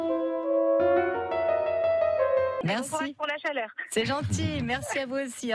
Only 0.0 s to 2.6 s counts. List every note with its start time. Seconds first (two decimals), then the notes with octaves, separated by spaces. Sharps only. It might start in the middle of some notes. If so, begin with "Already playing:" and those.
Already playing: E4
0.09 C5
0.44 C#5
0.80 F4
0.96 F#4
1.14 A#4
1.31 E5
1.48 D#5
1.66 E5
1.84 E5
2.01 D#5
2.19 C5 C#5
2.37 C5